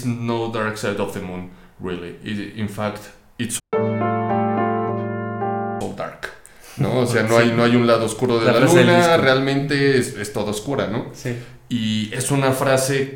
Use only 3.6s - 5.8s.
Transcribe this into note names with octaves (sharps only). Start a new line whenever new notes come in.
A2 G3 A4
F4
A2 G3 G4
F4
A2 G3
A2 G3 G4